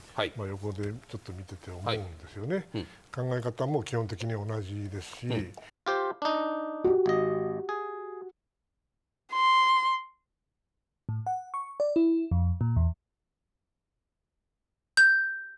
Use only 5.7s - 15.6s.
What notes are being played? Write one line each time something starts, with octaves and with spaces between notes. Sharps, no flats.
F4 G4 C5
D4 D#4
F#4 G4
G#1 D#5
G#4
C6
A2
F#5
C#6
D5
E4
F2
A#2
E2
G6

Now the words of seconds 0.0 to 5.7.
はい、まあ、横でちょっと見てて思うんですよね、うん、考え方も基本的に同じですし、うん、